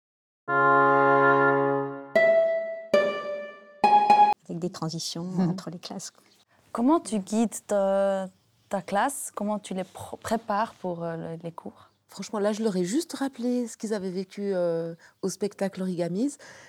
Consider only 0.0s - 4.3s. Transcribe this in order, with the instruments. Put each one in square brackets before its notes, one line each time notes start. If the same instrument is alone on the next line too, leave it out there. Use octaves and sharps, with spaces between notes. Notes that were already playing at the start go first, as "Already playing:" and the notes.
[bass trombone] C#3 [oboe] F4
[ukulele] E5
D5
G#5
G#5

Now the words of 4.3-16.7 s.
avec des transitions mmh. entre les classes. Comment tu guides ta, ta classe? Comment tu les pr prépares pour euh, les cours? Franchement, là, je leur ai juste rappelé ce qu'ils avaient vécu euh, au spectacle Origamise.